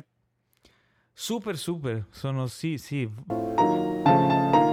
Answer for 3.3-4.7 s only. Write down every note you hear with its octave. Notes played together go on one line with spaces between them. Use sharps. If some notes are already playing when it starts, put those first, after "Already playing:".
Already playing: A2 A3 C4 F4
D#3 F#3 A#3 F4 A#5
C#3 F3 A3 A5
A5
D#3 A#3 F4 A#5